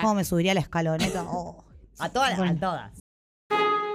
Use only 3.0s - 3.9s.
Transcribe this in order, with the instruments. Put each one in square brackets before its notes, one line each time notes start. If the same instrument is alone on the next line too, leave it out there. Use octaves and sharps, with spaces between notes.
[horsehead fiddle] G#4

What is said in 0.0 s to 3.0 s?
¿sabes cómo me subiría a la escaloneta? Oh. A todas, Bueno. a todas.